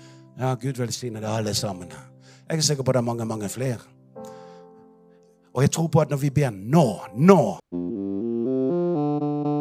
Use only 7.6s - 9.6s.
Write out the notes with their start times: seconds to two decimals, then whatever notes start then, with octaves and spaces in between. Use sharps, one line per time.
7.72 F2
7.90 A#2
7.96 G2
8.21 A#2
8.45 C3
8.70 F3
8.95 D3
9.20 D3
9.44 D3